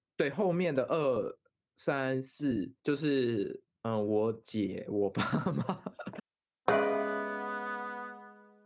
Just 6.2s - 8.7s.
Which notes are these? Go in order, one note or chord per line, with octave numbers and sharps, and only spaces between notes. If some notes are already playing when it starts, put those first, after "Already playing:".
C#3 G#3 B3 G4 B4 D5 E5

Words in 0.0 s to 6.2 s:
对后面的二三四就是。嗯，我姐、我爸妈